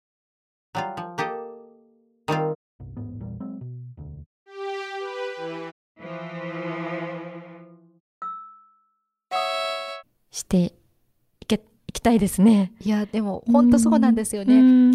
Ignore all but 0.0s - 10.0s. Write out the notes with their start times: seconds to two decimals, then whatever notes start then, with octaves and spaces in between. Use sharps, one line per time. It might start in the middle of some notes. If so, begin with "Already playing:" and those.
0.75 F#3 G3 F4
0.97 F3
1.18 A#3 G4 A4 D#5
2.28 D#3 G3 C4 F4
2.80 G1 C2
2.97 A1 E2 G#2 B3
3.20 A#1 E2 A#2 G3
3.40 F#3 G#3 C4
3.61 B2
3.97 E1 D2
4.46 G4
5.00 B4
5.36 E3
6.01 E3 F3
8.22 E6
9.31 C#5 E5 F#5 D#6